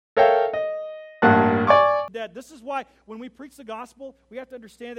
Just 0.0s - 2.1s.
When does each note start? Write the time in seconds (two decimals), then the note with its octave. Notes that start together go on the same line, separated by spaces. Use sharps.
0.17 A4 A#4 C#5 E5 F5 G5
0.53 D#5
1.22 A1 G2 A#3 F#5 A5 F#6
1.67 D5 G#5 C#6 D6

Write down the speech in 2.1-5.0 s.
dead. This is why when we preach the gospel, we have to understand